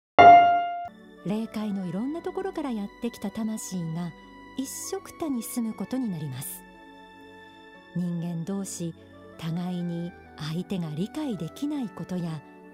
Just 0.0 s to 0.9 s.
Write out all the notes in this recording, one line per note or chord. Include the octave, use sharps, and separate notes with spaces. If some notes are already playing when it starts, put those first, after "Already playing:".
F5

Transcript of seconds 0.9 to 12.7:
霊界のいろんなところからやってきた魂が一緒くたに住むことになります。人間同士互いに相手が理解できないことや